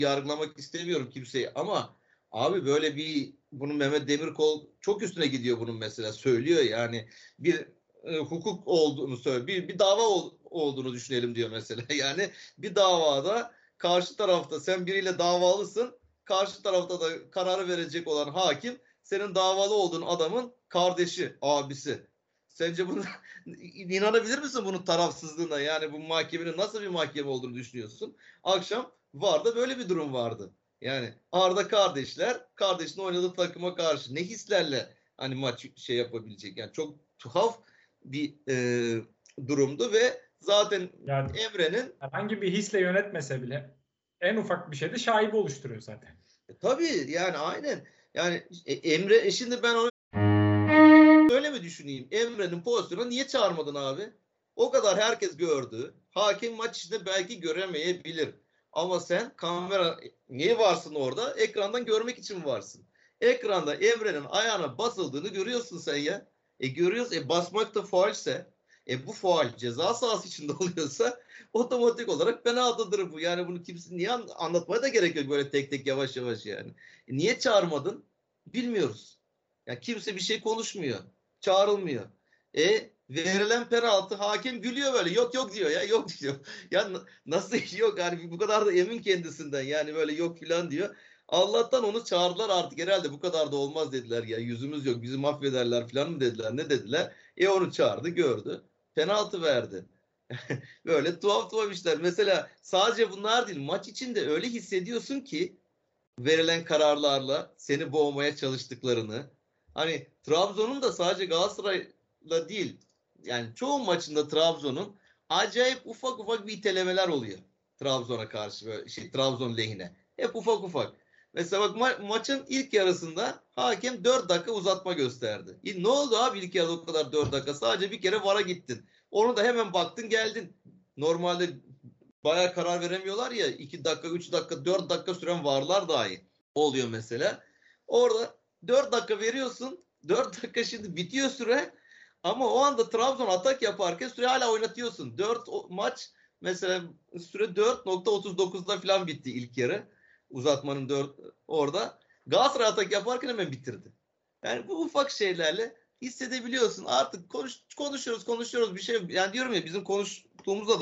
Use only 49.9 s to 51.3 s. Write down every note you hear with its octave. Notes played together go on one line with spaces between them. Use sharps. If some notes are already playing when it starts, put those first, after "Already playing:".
G#2
D#4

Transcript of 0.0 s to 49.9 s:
yargılamak istemiyorum kimseyi ama abi böyle bir bunun Mehmet Demirkol çok üstüne gidiyor bunun mesela söylüyor yani bir e, hukuk olduğunu söylüyor. Bir, bir dava ol, olduğunu düşünelim diyor mesela. Yani bir davada karşı tarafta sen biriyle davalısın. Karşı tarafta da kararı verecek olan hakim senin davalı olduğun adamın kardeşi, abisi. Sence bunu inanabilir misin bunun tarafsızlığına? Yani bu mahkemenin nasıl bir mahkeme olduğunu düşünüyorsun? Akşam vardı böyle bir durum vardı. Yani Arda kardeşler kardeşinin oynadığı takıma karşı ne hislerle hani maç şey yapabilecek. Yani çok tuhaf bir e, durumdu ve zaten yani, Emre'nin herhangi bir hisle yönetmese bile en ufak bir şeyde şaibe oluşturuyor zaten. E, tabii yani aynen. Yani e, Emre e şimdi ben onu